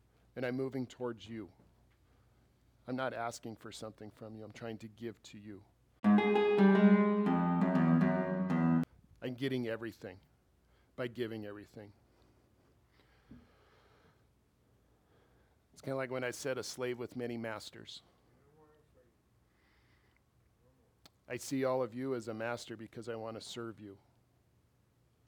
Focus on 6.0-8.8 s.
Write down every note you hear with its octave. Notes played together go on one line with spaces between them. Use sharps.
G#2
G#4
G#4
G3
G#3
F2
F#2
E2
F#2
E2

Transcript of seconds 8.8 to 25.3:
I'm getting everything by giving everything. It's kind of like when I said a slave with many masters. I see all of you as a master because I want to serve you.